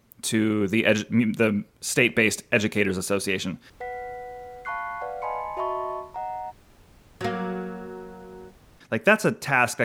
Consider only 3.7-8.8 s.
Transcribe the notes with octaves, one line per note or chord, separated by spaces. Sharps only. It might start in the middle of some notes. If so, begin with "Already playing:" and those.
B4 F#5 B6
F5 A5 B5 C#6 F#6 C7
B4 D5 F5 F#5
D#5 G#5 A5 B5 C6 C#7
F#4 D#5 E5 A5 B5 C#6
D#5 F#5 A#5
F#3 A#3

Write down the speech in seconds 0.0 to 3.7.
to the edu- the state based educators association.